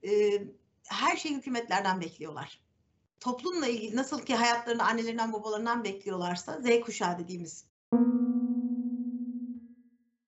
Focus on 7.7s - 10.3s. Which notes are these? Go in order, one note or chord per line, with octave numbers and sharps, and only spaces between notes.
A#3 B3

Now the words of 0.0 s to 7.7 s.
e, her şeyi hükümetlerden bekliyorlar toplumla ilgili nasıl ki hayatlarını annelerinden babalarından bekliyorlarsa Z kuşağı dediğimiz